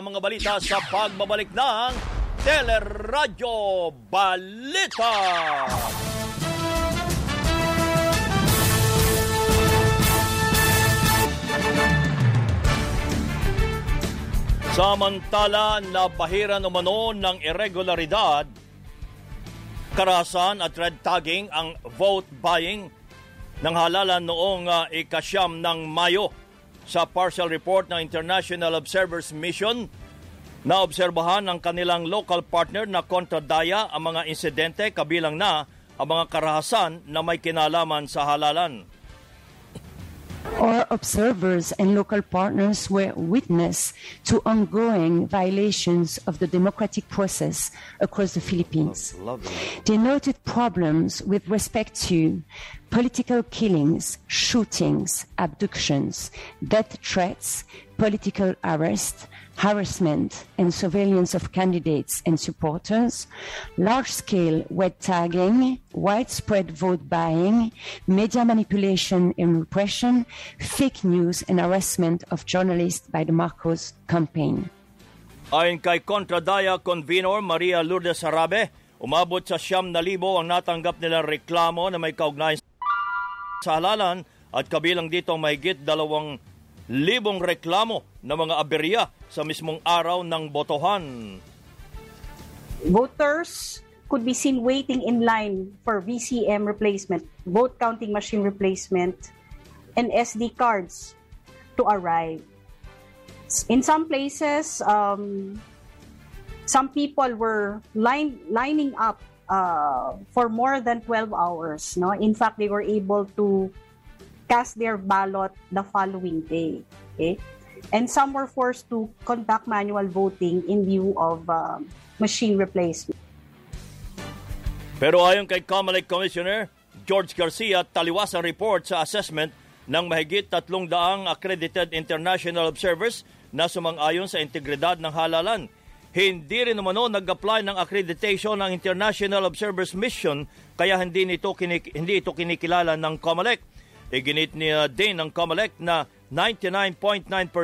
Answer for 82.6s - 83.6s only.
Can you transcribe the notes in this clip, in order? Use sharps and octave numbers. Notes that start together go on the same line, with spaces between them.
B5 D6 F6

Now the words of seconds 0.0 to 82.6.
ang mga balita sa pagbabalik ng Teleradyo Balita. Samantala, nabahiran umano ng irregularidad, karahasan at red tagging ang vote buying ng halalan noong uh, ikasyam ng Mayo. Sa partial report ng International Observers Mission, naobserbahan ng kanilang local partner na kontradaya ang mga insidente kabilang na ang mga karahasan na may kinalaman sa halalan. Our observers and local partners were witness to ongoing violations of the democratic process across the Philippines. They noted problems with respect to political killings, shootings, abductions, death threats, political arrest, harassment and surveillance of candidates and supporters, large-scale web tagging, widespread vote buying, media manipulation and repression, fake news and harassment of journalists by the Marcos campaign. Ayon kay Contradaya Convenor Maria Lourdes Sarabe, umabot sa siyam na libo ang natanggap nilang reklamo na may kaugnayan